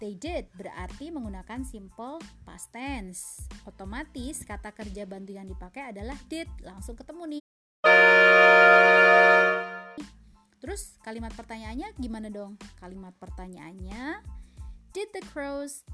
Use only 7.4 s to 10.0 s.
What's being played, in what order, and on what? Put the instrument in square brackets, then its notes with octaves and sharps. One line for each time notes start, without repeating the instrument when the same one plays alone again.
[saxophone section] F#3 F4 A#4 D#5 F5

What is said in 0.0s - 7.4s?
they did berarti menggunakan simple past tense. Otomatis kata kerja bantu yang dipakai adalah did. Langsung ketemu